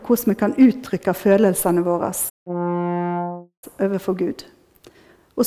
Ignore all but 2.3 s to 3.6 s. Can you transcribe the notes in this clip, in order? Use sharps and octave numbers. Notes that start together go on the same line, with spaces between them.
F3